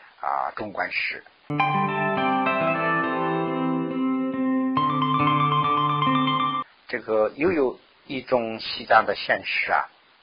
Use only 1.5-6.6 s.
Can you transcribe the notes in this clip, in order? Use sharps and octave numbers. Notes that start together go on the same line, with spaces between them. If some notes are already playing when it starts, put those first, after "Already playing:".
Already playing: D3
G5 C6
G3
E5 A5
C4 D5 G5
C5 E5
E3
E5
A4 D5
E3 G4 C5
C4
C4
C4
D3 C6
D6
C6
D6
D3
C6
D6
C6
D3 D6
C6
D6
C4 C6
D6
C6
D6